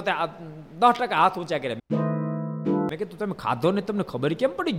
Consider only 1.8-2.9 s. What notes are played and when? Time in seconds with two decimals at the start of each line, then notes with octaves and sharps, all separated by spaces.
1.90 D#3 A3 E4 B4 C5 D#5
2.65 G3 D4 F4 A4 B4